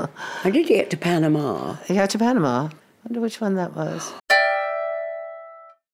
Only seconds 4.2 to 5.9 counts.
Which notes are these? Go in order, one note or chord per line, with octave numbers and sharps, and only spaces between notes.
D5 E5 G5 F6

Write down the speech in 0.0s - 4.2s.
I did get to Panama. You got to Panama. I wonder which one that was.